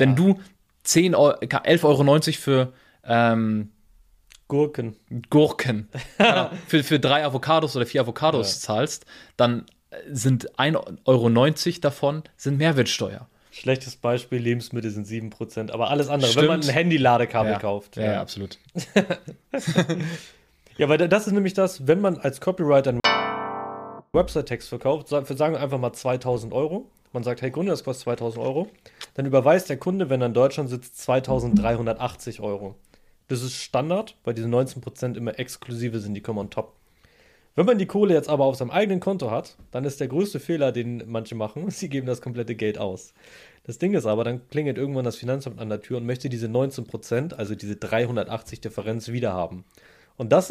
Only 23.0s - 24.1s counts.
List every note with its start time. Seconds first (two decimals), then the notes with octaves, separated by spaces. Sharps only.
23.04 G2 C3 A3 D5 F#5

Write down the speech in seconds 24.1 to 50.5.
Website-Text verkauft, sagen wir einfach mal 2000 Euro, man sagt, hey Kunde, das kostet 2000 Euro, dann überweist der Kunde, wenn er in Deutschland sitzt, 2380 Euro. Das ist Standard, weil diese 19% immer exklusive sind, die kommen on top. Wenn man die Kohle jetzt aber auf seinem eigenen Konto hat, dann ist der größte Fehler, den manche machen, sie geben das komplette Geld aus. Das Ding ist aber, dann klingelt irgendwann das Finanzamt an der Tür und möchte diese 19%, also diese 380 Differenz wiederhaben. Und das